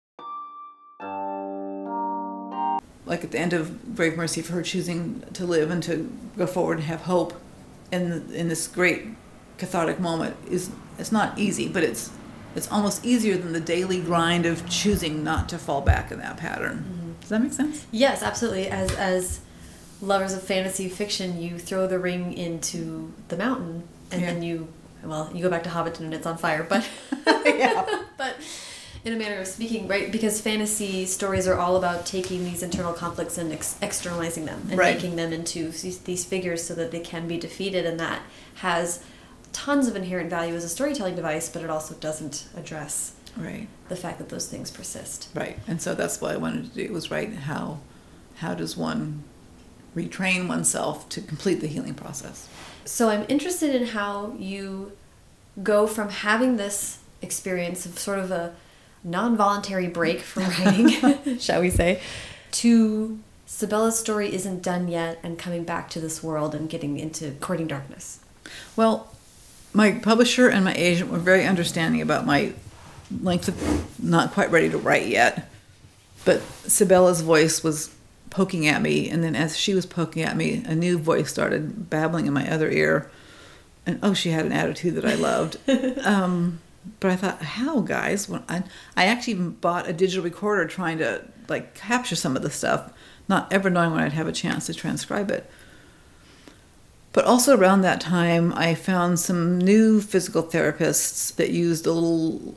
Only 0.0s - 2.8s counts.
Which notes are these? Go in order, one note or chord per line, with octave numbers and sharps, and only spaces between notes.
D6
G2 A5
A#3
G4 A#5 C6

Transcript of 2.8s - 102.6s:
like at the end of Grave Mercy for her choosing to live and to go forward and have hope in in this great cathartic moment is it's not easy, but it's it's almost easier than the daily grind of choosing not to fall back in that pattern. Mm-hmm. Does that make sense? Yes, absolutely. As as lovers of fantasy fiction, you throw the ring into the mountain, and yeah. then you well, you go back to Hobbiton and it's on fire. But yeah, but in a manner of speaking, right? Because fantasy stories are all about taking these internal conflicts and ex externalizing them and right. making them into these, figures so that they can be defeated, and that has tons of inherent value as a storytelling device, but it also doesn't address right the fact that those things persist. Right, and so that's what I wanted to do was write how how does one retrain oneself to complete the healing process. So I'm interested in how you go from having this experience of sort of a non-voluntary break from writing, shall we say, to Sybella's story isn't done yet and coming back to this world and getting into courting darkness. Well, my publisher and my agent were very understanding about my length of not quite ready to write yet. But Sybella's voice was poking at me, and then as she was poking at me, a new voice started babbling in my other ear. And oh, she had an attitude that I loved. um, but I thought, how, guys? I, I actually bought a digital recorder trying to like capture some of the stuff, not ever knowing when I'd have a chance to transcribe it. But also around that time, I found some new physical therapists that used a little,